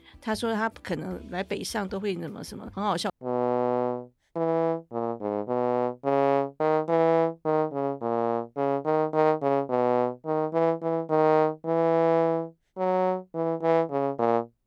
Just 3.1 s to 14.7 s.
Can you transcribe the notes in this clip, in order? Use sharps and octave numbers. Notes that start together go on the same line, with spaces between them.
B2
E3
A#2
G#2
B2
C#3
D#3
E3
D#3
C#3
A#2
C#3
D#3
D#3
C#3
B2
D#3
E3
E3
D#3
E3
F#3
E3
E3
C#3
A#2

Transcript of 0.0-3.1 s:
他说他可能来北上都会什么什么很好笑。